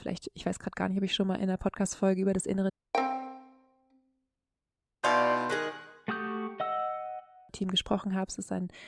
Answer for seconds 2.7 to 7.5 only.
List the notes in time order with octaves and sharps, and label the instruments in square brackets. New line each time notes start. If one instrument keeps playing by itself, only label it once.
[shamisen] C4 G5
[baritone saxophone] B2 [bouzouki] D#4 E4 F5 [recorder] D5 [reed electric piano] C6 G6
[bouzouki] D#3 G#3 G#4 [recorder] F#6
[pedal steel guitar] A3 F#4 G4 D#6 G6
D#5 F#5 E6